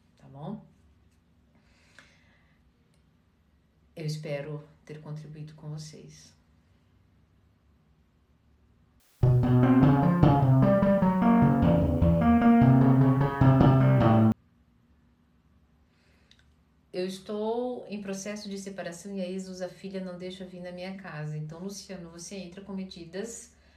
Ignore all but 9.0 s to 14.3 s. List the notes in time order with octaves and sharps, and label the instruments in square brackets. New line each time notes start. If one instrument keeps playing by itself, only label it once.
[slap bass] B2
B2
C4
C#3
F3
C#3
C3
G3
G3
F#3
A#3
C#3
E2
E2
E2
A#3
A#3
C3
C#3
C#3
C#3
C3
C3
G3
A2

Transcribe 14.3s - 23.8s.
Eu estou em processo de separação e a ex a filha não deixa vir na minha casa. Então, Luciano, você entra com medidas,